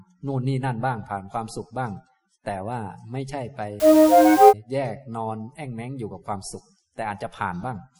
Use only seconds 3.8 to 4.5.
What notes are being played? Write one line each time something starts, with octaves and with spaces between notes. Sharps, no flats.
D#4 D#5
D#5
C5 F5
F#5
G#4 G5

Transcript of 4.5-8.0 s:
แยกนอนแอ่งแม้งอยู่กับความสุข แต่อาจจะผ่านบ้าง